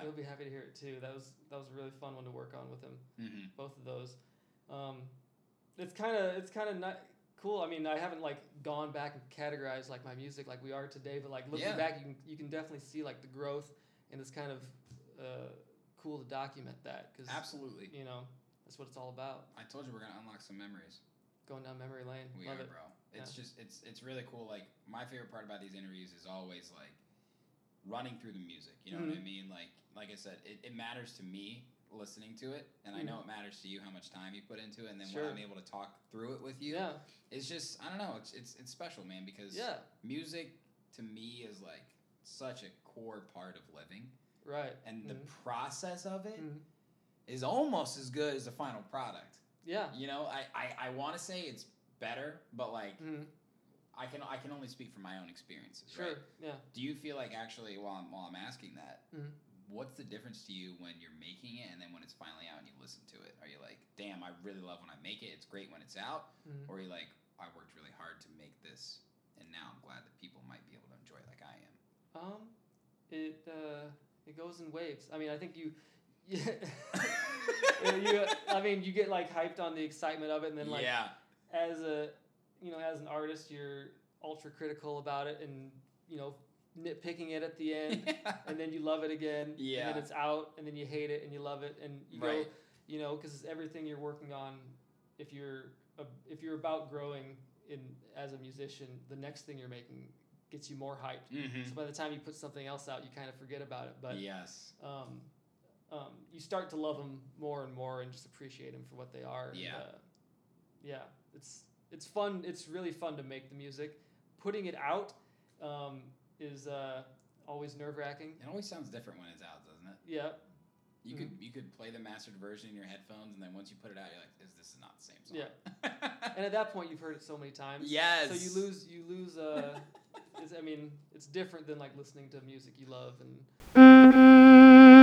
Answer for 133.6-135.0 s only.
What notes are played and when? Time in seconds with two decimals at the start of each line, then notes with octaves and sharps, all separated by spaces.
133.77 C4
134.15 C4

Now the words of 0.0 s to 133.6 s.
you'll be happy to hear it too. That was that was a really fun one to work on with him. hmm Both of those. Um, it's kind of it's kind of not cool. I mean, I haven't like gone back and categorized like my music like we are today, but like looking Yeah. back, you can you can definitely see like the growth, and this kind of uh, cool to document that because Absolutely. you know that's what it's all about. I told you we're gonna unlock some memories. Going down memory lane. We Love are, it. bro. It's Yeah. just it's it's really cool. Like my favorite part about these interviews is always like running through the music. You know what I Mhm. mean? Like like I said, it, it matters to me listening to it, and I know it matters to you how much time you put into it, and then Mm-hmm. Sure. when I'm able to talk through it with you, Yeah. it's just I don't know. It's it's it's special, man. Because Yeah. music to me is like such a core part of living, Right. and the Mhm. process of it is Mhm. almost as good as the final product. Yeah. You know, I I, I want to say it's better, but like Mhm. I can I can only speak from my own experiences. Sure. Right? Yeah. Do you feel like actually while I'm while I'm asking that, Mhm. what's the difference to you when you're making it and then when it's finally out and you listen to it? Are you like, damn, I really love when I make it. It's great when it's out, Mhm. or are you like, I worked really hard to make this, and now I'm glad that people might be able to enjoy it like I am. Um, it uh, it goes in waves. I mean, I think you, yeah, you. I mean, you get like hyped on the excitement of it, and then like yeah, as a, you know, as an artist, you're ultra critical about it, and you know, nitpicking it at the end, and then you love it again. Yeah. And then it's out, and then you hate it, and you love it, and you Right. go, you know, because everything you're working on, if you're a, if you're about growing in as a musician, the next thing you're making gets you more hyped. Mhm. So by the time you put something else out, you kind of forget about it. But yes, um, um, you start to love them more and more and just appreciate them for what they are. and, Yeah. uh, yeah. It's it's fun. It's really fun to make the music. Putting it out um, is uh, always nerve wracking. it always sounds different when it's out, doesn't it? Yeah. You Mm-hmm. could you could play the mastered version in your headphones, and then once you put it out, you're like, "Is this is not the same song. Yeah. And at that point, you've heard it so many times. Yes. So you lose. You lose. Uh, it's, I mean, it's different than like listening to music you love and